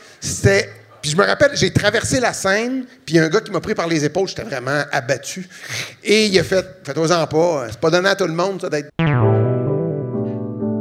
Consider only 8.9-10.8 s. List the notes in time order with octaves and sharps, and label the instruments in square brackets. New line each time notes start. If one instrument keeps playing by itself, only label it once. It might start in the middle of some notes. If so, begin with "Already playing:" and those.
[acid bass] E3
D3
B2
[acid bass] A2 [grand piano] G3 E4 G4 B4
[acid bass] B2
[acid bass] D3 [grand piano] G3 E4 G4 B4
[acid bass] E3
D3
B2
[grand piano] A2 A3 D4 G4
A2 A3 D4 G4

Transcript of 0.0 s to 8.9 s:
C'était... Puis je me rappelle, j'ai traversé la scène, puis il y a un gars qui m'a pris par les épaules, j'étais vraiment abattu. Et il a fait Fais-toi-en pas, c'est pas donné à tout le monde, ça, d'être